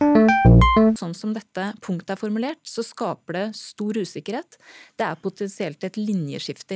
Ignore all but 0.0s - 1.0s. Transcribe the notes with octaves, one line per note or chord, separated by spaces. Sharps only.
D4
A3
G5
A#1
C6
A3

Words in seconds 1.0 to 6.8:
sånn som dette punktet er formulert, så skaper det stor usikkerhet. Det er potensielt et linjeskifte